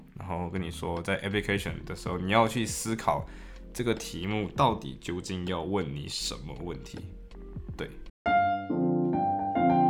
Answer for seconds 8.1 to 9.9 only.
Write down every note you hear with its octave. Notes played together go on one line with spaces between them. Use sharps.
G2 F5
D3 F3 C4
G2 G5
G5
D3 F3 C4 F5
G5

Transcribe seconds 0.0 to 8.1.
然后跟你说，在 application 的时候，你要去思考 这个题目到底究竟要问你什么问题。对，